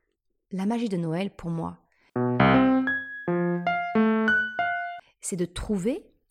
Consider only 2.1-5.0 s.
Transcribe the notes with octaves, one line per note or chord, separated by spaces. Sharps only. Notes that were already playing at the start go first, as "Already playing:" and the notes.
B2
C2
C4
G#6
F3
F5
A3
F#6
F5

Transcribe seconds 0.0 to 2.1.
La magie de Noël, pour moi,